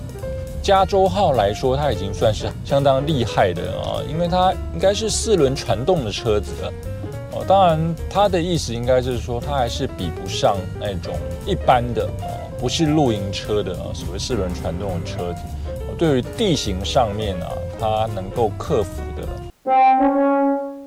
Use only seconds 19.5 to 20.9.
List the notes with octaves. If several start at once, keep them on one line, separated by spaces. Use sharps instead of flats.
C4
C#4